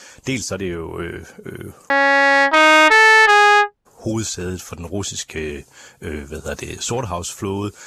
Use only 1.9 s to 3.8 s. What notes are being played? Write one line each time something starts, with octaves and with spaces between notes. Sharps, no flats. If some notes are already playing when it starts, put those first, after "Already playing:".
Already playing: C#4
D#4
A4
G#4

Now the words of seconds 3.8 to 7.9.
hovedsædet for den russiske øh, hvad hedder det, Sortehavsflåde,